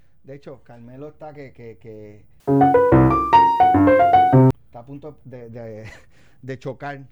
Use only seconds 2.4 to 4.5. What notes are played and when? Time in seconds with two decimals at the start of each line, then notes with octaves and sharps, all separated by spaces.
2.47 C#3
2.61 F#5
2.74 B4
2.92 C2
3.10 D6
3.33 A#5
3.60 F#5
3.74 G2
3.87 C5
3.99 F5
4.13 F#5
4.33 C3